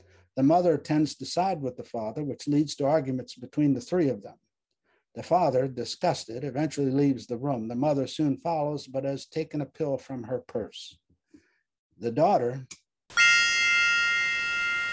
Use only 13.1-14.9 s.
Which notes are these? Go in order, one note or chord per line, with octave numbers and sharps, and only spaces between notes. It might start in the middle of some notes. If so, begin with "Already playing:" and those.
F6 A#6 C7 E7 F7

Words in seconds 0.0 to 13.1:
The mother tends to side with the father, which leads to arguments between the three of them. The father, disgusted, eventually leaves the room. The mother soon follows, but has taken a pill from her purse. The daughter,